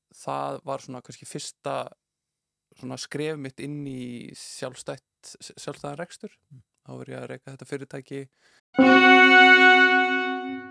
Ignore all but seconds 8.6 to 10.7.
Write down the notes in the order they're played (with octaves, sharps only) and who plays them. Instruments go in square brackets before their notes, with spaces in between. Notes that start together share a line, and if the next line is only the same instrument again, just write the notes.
[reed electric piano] C4 [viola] F#4 F#5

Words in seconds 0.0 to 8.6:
það var svona kannski fyrsta svona skref mitt inn í sjálfstætt sjálfstæðan rekstur. Þá var ég að reyka þetta fyrirtæki